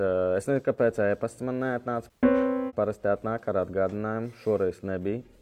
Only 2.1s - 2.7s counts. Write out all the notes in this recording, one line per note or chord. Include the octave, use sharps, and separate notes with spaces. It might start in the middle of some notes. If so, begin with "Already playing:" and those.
C4 B4 C#5